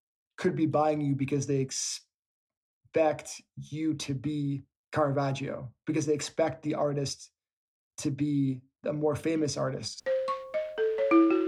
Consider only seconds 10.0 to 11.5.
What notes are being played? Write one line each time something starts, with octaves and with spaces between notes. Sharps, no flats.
C5
C#6
D#5
A4
C#5
E4
F#4